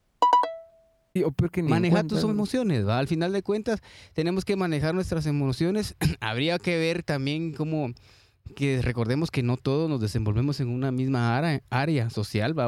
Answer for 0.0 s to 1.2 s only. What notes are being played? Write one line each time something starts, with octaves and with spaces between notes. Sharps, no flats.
B5
B5
E5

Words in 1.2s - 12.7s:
Maneja tus emociones, ¿va? Al final de cuentas, tenemos que manejar nuestras emociones. Habría que ver también cómo que recordemos que no todos nos desenvolvemos en una misma área, área social, ¿va?